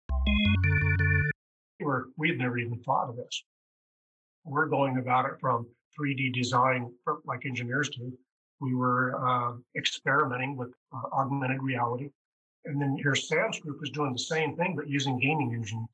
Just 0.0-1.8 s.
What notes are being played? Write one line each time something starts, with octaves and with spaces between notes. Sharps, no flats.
C2
G#3
F#2
D3
F#2
D3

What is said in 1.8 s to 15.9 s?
were, we had never even thought of this. We're going about it from 3D design, like engineers do. We were uh, experimenting with uh, augmented reality. And then your Sam's group is doing the same thing, but using gaming engine